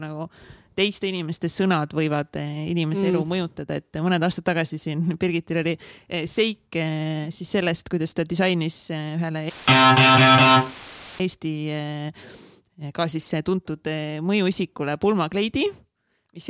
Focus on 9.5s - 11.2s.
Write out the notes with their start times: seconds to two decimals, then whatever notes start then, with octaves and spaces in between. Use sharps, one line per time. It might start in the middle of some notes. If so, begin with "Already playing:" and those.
9.69 C3
9.98 C3
10.18 C3
10.39 C3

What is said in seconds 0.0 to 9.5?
nagu teiste inimeste sõnad võivad eh, inimese mm. elu mõjutada, et mõned aastad tagasi siin Birgitil oli eh, seik siis sellest, kuidas ta disainis ühele